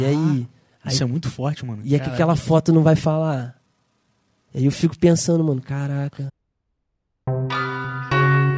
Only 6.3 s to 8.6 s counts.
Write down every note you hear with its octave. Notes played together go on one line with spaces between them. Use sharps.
C3
B3 D6 F6
C#3 F#4